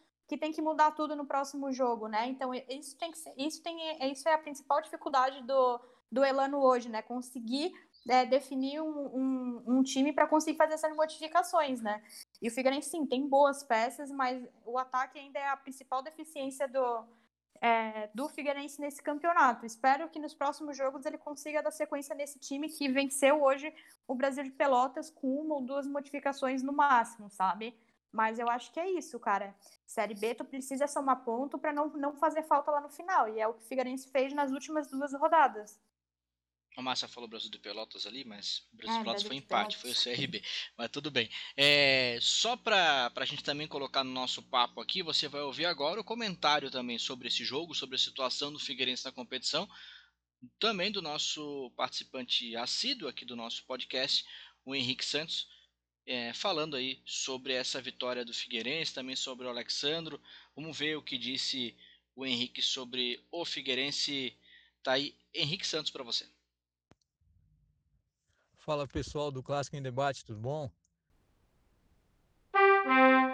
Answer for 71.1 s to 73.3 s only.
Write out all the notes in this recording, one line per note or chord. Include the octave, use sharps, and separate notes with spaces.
G4
C4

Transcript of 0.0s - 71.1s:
que tem que mudar tudo no próximo jogo, né? Então isso tem que ser, isso tem isso é a principal dificuldade do, do Elano hoje, né? Conseguir é, definir um, um, um time para conseguir fazer essas modificações, né? E o Figueirense, sim, tem boas peças, mas o ataque ainda é a principal deficiência do, é, do Figueirense nesse campeonato. Espero que nos próximos jogos ele consiga dar sequência nesse time que venceu hoje o Brasil de Pelotas com uma ou duas modificações no máximo, sabe? Mas eu acho que é isso, cara. Série B, tu precisa somar ponto para não, não fazer falta lá no final. E é o que o Figueirense fez nas últimas duas rodadas. A Márcia falou Brasil de Pelotas ali, mas Brasil de Pelotas foi empate, foi o CRB. Mas tudo bem. É, só para a gente também colocar no nosso papo aqui, você vai ouvir agora o comentário também sobre esse jogo, sobre a situação do Figueirense na competição, também do nosso participante assíduo aqui do nosso podcast, o Henrique Santos, é, falando aí sobre essa vitória do Figueirense, também sobre o Alexandro. Vamos ver o que disse o Henrique sobre o Figueirense. Tá aí, Henrique Santos para você. Fala pessoal do Clássico em Debate, tudo bom?